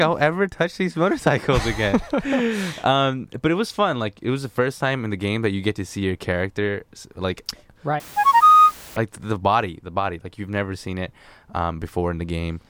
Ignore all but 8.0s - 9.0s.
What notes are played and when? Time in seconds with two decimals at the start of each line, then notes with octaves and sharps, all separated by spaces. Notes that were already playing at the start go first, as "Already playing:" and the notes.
8.17 G#5
8.25 C#6
8.33 A#5
8.42 D#6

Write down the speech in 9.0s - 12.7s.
like the body, the body. Like you've never seen it um, before in the game.